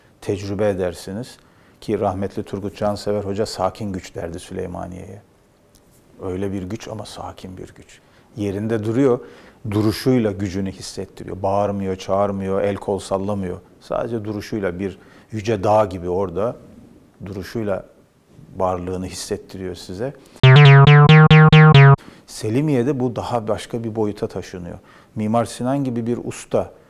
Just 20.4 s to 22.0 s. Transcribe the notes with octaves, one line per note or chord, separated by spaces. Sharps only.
C3
D3
C#3
D3
D#3
D#3
D#3
C#3